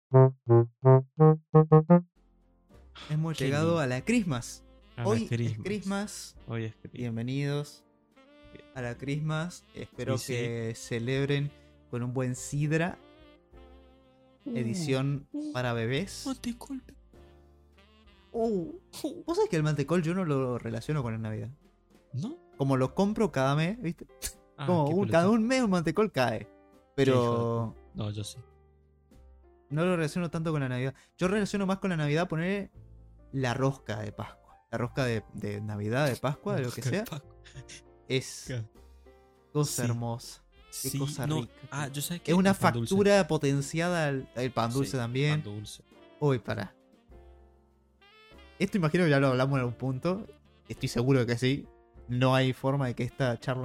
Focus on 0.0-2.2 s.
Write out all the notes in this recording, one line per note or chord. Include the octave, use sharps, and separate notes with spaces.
C3
A#2
C3
D#3
D#3
D#3
F3